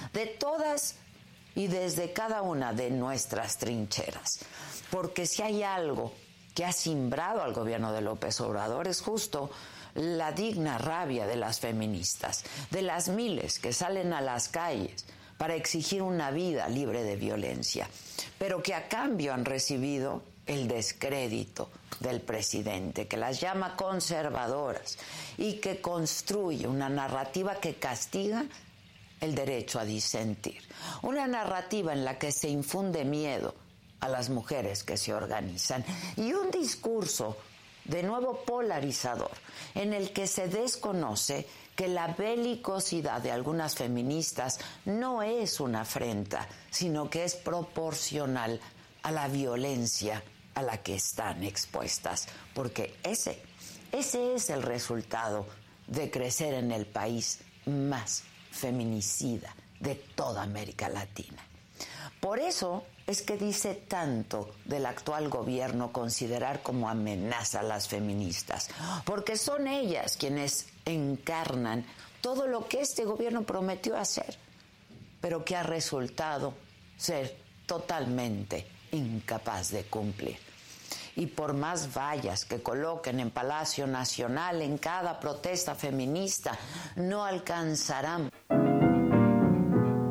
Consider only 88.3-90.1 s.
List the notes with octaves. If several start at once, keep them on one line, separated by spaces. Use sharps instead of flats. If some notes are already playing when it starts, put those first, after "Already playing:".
C#3 E3 G#3 B3 D4 E5
F5
E2 C3 E3 G3 B3 F5
A#2 G3 A#3 D4
F2 D3 F#3
B2 G#3 B3